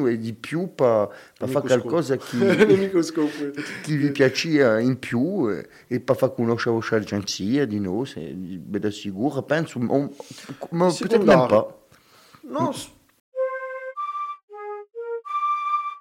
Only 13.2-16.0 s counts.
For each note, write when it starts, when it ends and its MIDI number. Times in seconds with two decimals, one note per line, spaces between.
13.35 13.88 72
13.96 14.31 86
14.50 14.77 68
14.94 15.14 70
15.25 15.91 86